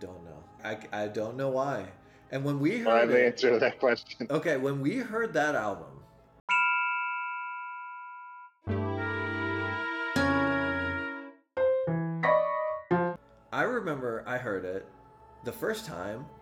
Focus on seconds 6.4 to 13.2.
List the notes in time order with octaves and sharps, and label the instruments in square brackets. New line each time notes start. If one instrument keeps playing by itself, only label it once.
[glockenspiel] B5 F6 C#7 D7 E7 F7
[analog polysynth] G2 A3 G4 [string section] E4
[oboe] A#4
[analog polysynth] F2 C#3 G#6 [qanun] C#4
[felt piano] C5
E3
D5 D#5 B5 C#6 A#6 B6
F3